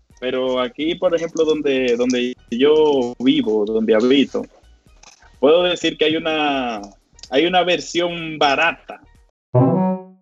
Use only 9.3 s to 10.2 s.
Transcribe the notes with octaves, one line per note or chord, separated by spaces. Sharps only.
B2
C4
E3
F#3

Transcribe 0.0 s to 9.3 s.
Pero aquí, por ejemplo, donde, donde yo vivo, donde habito, puedo decir que hay una, hay una versión barata